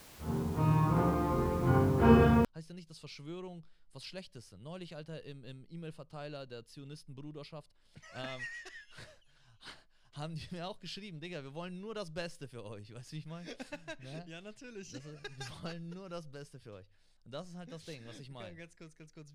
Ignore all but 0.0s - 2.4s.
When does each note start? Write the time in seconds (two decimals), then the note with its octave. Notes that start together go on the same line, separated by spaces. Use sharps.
0.21 F1 D#2
0.56 A#1 A#2 D#3
0.91 D2 C3 F3
1.28 F1 D#2
1.62 G1 F2 C3
1.98 D2 C3 A#3